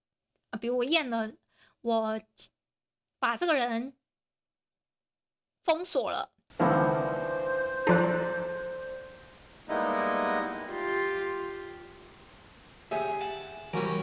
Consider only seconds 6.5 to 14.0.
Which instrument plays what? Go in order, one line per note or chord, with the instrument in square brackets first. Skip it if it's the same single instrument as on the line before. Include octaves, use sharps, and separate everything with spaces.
[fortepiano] C#2 D#3 F3 [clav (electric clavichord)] B3 D4 E4 [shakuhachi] C5
[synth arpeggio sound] F3 D#4 [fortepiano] A4 D5 F#6
[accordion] G3 G#3 A#3 B3 D#4 E4
[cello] F4 G4
[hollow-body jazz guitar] G4 G#4 E5
[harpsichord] F#5 A5
[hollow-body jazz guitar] E3 G3 [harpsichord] C#4 F#4 A#4